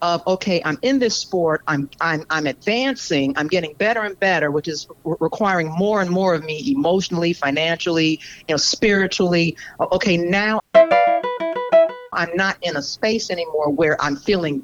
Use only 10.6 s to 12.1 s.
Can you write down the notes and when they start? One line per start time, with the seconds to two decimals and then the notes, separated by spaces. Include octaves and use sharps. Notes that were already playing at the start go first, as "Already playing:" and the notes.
10.74 E4 C5 E5
10.91 B4 D5 F5
11.07 E4
11.23 B4
11.40 E4
11.55 B4
11.72 E4 E5 G#5
11.89 B4